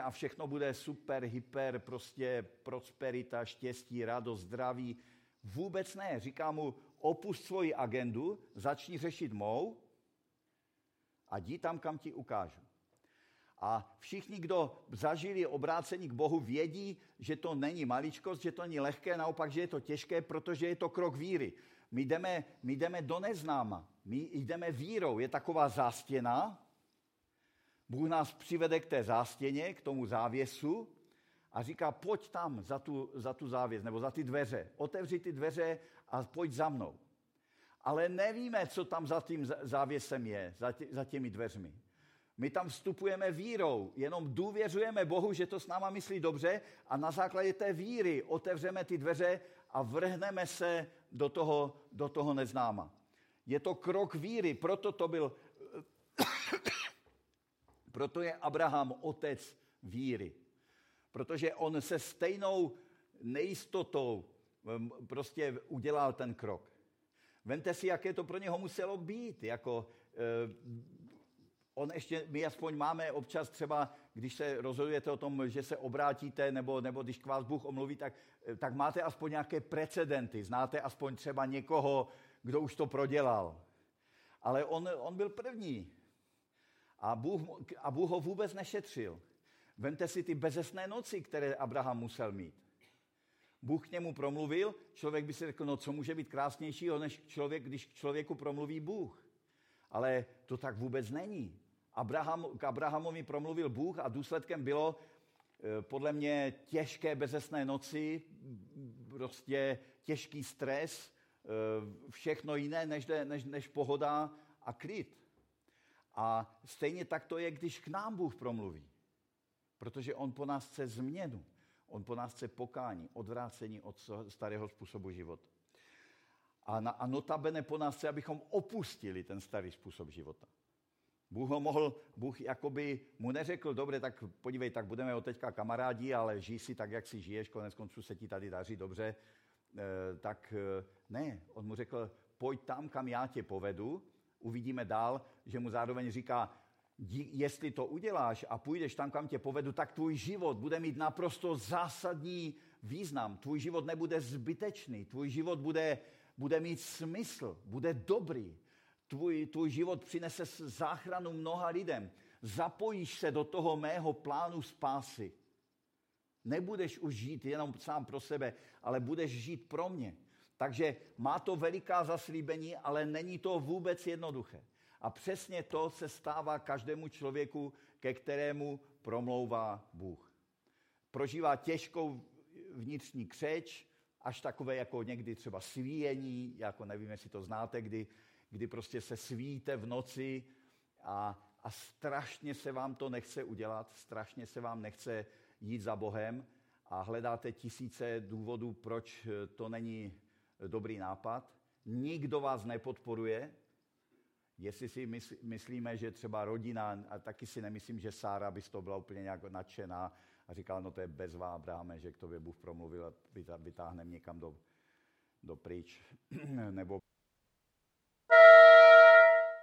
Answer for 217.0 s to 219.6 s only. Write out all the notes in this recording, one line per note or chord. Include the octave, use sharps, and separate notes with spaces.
A#4 E5